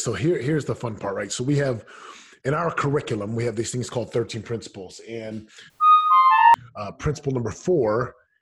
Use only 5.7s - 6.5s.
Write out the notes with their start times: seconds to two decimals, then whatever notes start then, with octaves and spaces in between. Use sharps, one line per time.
5.81 D#6
6.10 C6
6.30 A5
6.38 A#5